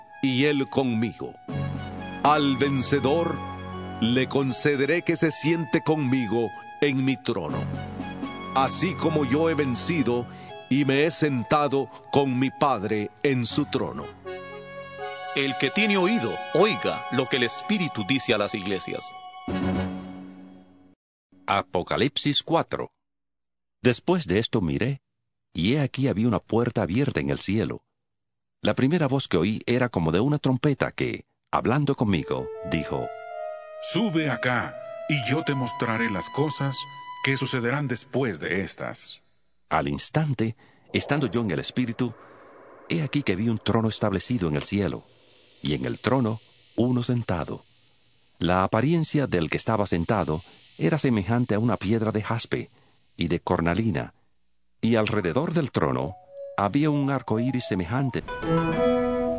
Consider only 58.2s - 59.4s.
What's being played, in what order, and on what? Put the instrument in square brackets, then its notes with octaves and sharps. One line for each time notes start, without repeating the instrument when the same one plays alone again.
[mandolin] B4
[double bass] E3 [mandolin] A4
[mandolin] B4
[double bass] B3 [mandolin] E4